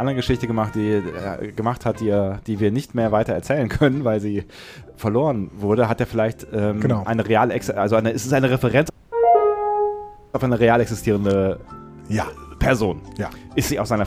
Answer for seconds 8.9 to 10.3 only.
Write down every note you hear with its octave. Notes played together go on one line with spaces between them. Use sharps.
A#4
F5
G#4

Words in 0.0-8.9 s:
anderen Geschichte gemacht, die, äh, gemacht hat, die, die wir nicht mehr weiter erzählen können, weil sie verloren wurde, hat er vielleicht ähm, Genau. eine real, also eine, es ist eine Referenz